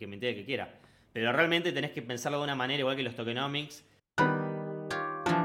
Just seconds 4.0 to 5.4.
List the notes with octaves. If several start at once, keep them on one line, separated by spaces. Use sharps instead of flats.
D#3 G3 B3 B5 F#6
F4 G4 C#5
E3 F3 D4